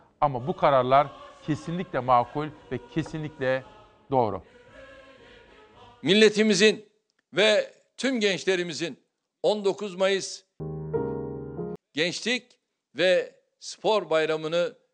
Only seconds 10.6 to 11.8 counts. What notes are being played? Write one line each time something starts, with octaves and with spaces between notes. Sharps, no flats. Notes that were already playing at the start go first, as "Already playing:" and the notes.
Already playing: D#2 D#3 G#3
D#2 C#3 G#3 A#4
F3 G#3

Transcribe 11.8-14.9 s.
Gençlik ve Spor Bayramı'nı